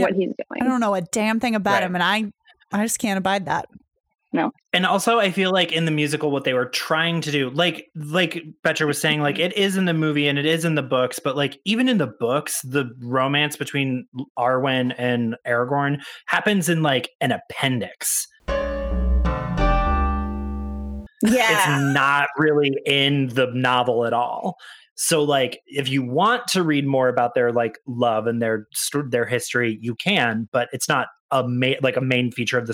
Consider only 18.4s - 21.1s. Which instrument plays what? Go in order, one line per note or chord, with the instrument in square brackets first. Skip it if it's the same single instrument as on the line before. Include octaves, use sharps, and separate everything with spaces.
[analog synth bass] A#1 [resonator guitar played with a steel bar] G#3 C#5 D5
[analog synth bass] B1
[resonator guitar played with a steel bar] B2 D3 [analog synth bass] F3
[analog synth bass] F1 [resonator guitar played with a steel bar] D4 G4 D5
[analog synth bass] C#2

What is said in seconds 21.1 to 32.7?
Yeah, It's not really in the novel at all. So, like, if you want to read more about their like love and their their history, you can, but it's not a ma- like a main feature of the